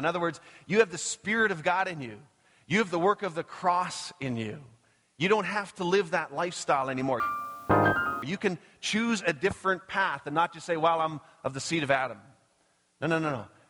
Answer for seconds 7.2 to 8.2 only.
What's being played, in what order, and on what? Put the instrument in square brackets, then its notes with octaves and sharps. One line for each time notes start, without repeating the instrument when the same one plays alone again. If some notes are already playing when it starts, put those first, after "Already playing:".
Already playing: [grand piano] D6 F6
[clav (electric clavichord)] G#2 D#3 G3 D4 F4 [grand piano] D#6 G6
[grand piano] G6
F6
D#6